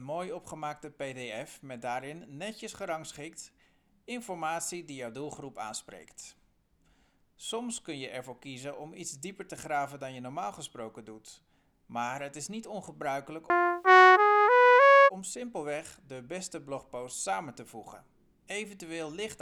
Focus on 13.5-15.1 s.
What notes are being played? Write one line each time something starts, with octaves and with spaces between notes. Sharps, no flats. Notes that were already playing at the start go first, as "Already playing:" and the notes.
Already playing: F4
F#4
G#4
B4
C#5